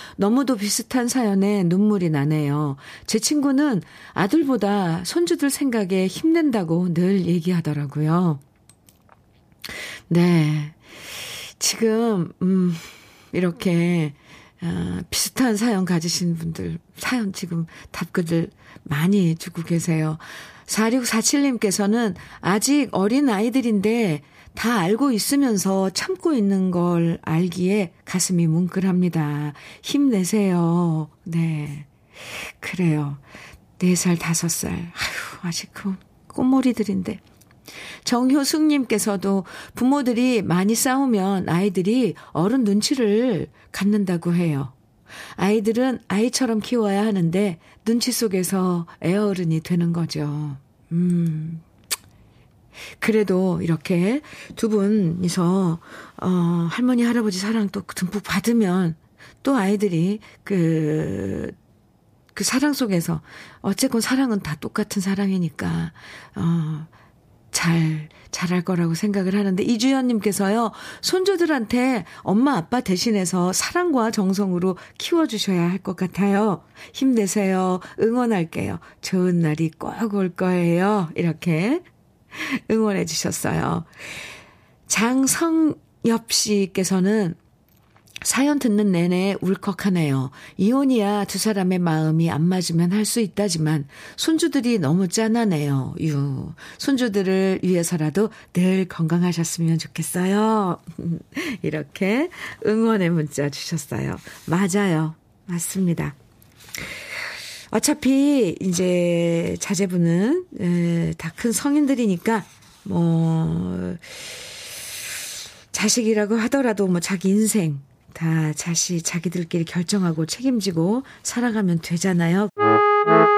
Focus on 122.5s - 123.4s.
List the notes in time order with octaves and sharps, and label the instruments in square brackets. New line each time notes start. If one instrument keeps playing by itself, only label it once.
[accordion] A2 G#4
E3 A3 G#4